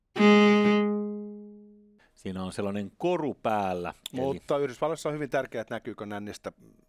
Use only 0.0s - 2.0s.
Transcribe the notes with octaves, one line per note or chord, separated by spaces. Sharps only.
G#3